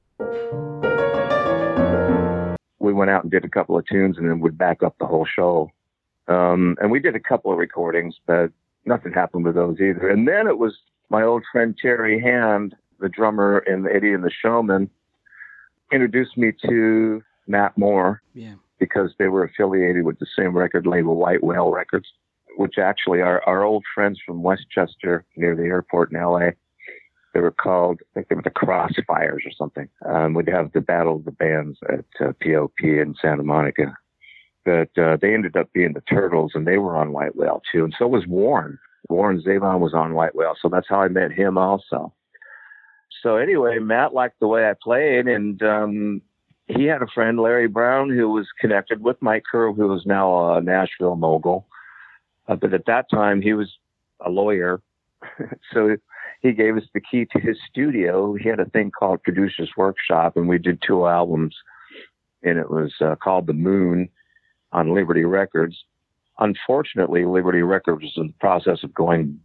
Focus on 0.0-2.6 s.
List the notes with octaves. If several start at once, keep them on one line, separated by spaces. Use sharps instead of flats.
A#3 A#4
D3
A#3 A#4
C#5
A#3 C#5
D5
E3 C#5
D5
F2 C#5
A#4
F2 A4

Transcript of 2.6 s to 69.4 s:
we went out and did a couple of tunes and then would back up the whole show. Um, and we did a couple of recordings, but nothing happened with those either. And then it was my old friend Terry Hand, the drummer in Eddie and the Showmen, introduced me to Matt Moore Yeah. because they were affiliated with the same record label, White Whale Records, which actually are our old friends from Westchester near the airport in LA. They were called, I think they were the Crossfires or something. Um, we'd have the Battle of the Bands at uh, POP in Santa Monica. But uh, they ended up being the Turtles, and they were on White Whale too. And so was Warren. Warren Zevon was on White Whale, so that's how I met him also. So anyway, Matt liked the way I played, and um, he had a friend, Larry Brown, who was connected with Mike Curb, who is now a Nashville mogul. Uh, but at that time, he was a lawyer. so he gave us the key to his studio. He had a thing called Producer's Workshop, and we did two albums. And it was uh, called The Moon on Liberty Records. Unfortunately, Liberty Records was in the process of going